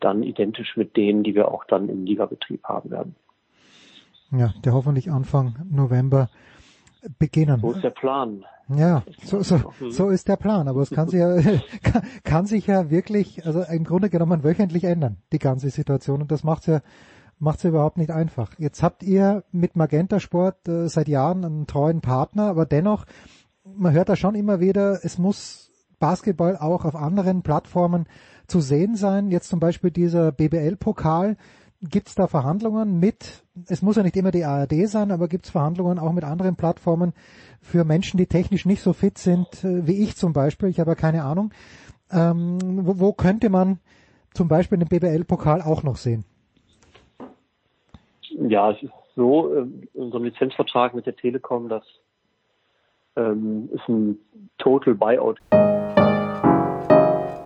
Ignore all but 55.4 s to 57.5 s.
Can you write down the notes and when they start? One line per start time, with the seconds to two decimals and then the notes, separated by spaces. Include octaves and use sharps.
55.52 G#2 D#3 D#5
55.97 G#2 D#3 D5
56.44 F#2 C#3 E3
56.90 F#2 C#3 E3 D#5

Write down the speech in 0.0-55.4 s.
dann identisch mit denen, die wir auch dann im Ligabetrieb haben werden. Ja, der hoffentlich Anfang November beginnen. So ist der Plan. Ja, so, so, so ist der Plan, aber es kann sich ja, kann, kann sich ja wirklich, also im Grunde genommen wöchentlich ändern, die ganze Situation und das macht's ja, macht's ja überhaupt nicht einfach. Jetzt habt ihr mit Magenta Sport äh, seit Jahren einen treuen Partner, aber dennoch, man hört da schon immer wieder, es muss Basketball auch auf anderen Plattformen zu sehen sein. Jetzt zum Beispiel dieser BBL-Pokal. Gibt es da Verhandlungen mit, es muss ja nicht immer die ARD sein, aber gibt es Verhandlungen auch mit anderen Plattformen für Menschen, die technisch nicht so fit sind, äh, wie ich zum Beispiel, ich habe ja keine Ahnung. Ähm, wo, wo könnte man zum Beispiel den BBL-Pokal auch noch sehen? Ja, es ist so, so einem Lizenzvertrag mit der Telekom, dass ähm, es ein Total Buyout